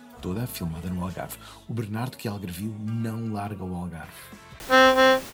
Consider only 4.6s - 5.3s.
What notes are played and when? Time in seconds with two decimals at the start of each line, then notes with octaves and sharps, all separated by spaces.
4.71 C4
4.96 C4